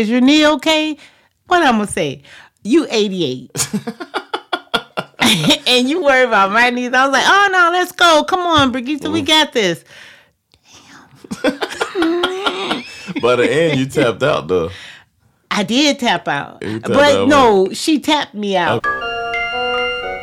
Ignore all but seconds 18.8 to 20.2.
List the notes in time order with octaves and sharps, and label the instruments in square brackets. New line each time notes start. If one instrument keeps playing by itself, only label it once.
[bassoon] C2 [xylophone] D6 G#6
[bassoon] A#3 [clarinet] F6
[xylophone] C7
[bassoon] B3
[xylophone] D#6 C7
[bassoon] F#2 [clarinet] F#5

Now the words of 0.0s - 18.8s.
Is your knee okay? What I'm to say? You 88. and you worry about my knees. I was like, oh, no, let's go. Come on, Brigitte, we got this. by the end you tapped out though I did tap out, tapped but out, no, she tapped me out.